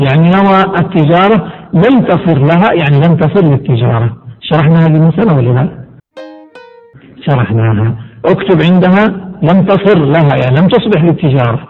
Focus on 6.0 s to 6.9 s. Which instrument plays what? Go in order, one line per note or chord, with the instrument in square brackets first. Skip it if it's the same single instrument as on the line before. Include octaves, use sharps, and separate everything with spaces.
[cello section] D#4 [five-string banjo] C5 D#5 G#5
[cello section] A#4 [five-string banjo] B4